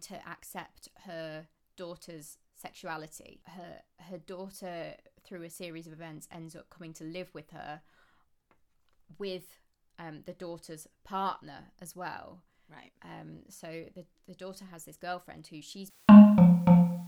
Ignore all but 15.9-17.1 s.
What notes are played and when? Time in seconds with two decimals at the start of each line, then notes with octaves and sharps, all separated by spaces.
16.09 G#3
16.38 F3
16.67 F3